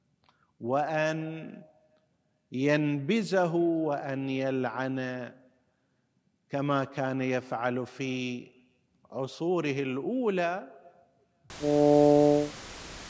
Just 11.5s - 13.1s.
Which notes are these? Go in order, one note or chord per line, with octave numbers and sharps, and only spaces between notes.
D3